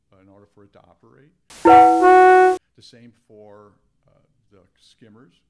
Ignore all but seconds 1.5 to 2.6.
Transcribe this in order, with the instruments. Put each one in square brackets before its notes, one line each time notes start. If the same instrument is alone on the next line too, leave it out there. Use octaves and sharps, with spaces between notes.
[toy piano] E4 B4 F#5
[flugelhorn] F#4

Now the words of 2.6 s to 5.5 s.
The same for uh, the skimmers.